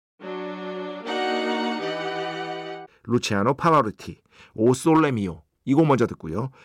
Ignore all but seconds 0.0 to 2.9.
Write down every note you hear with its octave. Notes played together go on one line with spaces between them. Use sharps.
F#3 D4
A#3 D4 D#4 F#4 F#5 A#5
E3 G4 D#5 F#5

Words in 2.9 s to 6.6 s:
루치아노 파바르티 오 솔레미오 이 곡 먼저 듣고요.